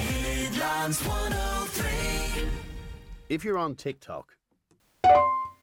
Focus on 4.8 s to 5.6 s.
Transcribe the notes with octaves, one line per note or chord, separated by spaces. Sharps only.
F#5
D5
C6